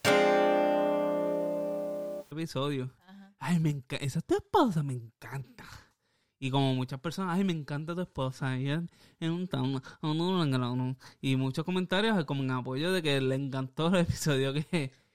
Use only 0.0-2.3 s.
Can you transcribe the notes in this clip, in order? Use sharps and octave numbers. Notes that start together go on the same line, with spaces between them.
F3 G#3 C4 D4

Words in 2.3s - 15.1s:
episodio. Ay, me encanta, esa es tu esposa, me encanta. Y como muchas personas, ay, me encanta tu esposa. Y, es- un tan- y muchos comentarios como en apoyo de que le encantó el episodio que...